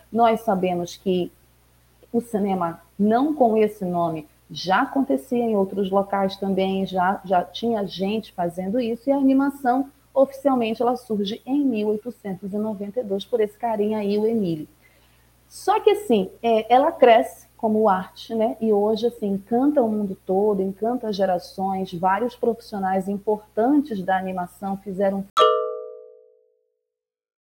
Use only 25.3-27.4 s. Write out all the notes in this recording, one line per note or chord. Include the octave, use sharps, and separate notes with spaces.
A4 B4 D#5 D6 E6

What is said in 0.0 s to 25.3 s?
Nós sabemos que o cinema não com esse nome já acontecia em outros locais também, já, já tinha gente fazendo isso, e a animação, oficialmente, ela surge em 1892, por esse carinha aí, o Emílio. Só que, assim, é, ela cresce como arte, né? E hoje, assim, encanta o mundo todo, encanta gerações, vários profissionais importantes da animação fizeram